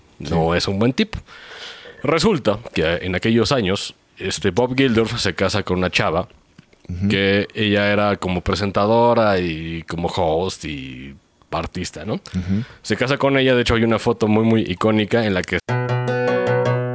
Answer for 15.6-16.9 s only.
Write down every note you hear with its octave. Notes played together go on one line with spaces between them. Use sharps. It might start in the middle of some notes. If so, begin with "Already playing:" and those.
B2
B2
B3
F#3
B2
B2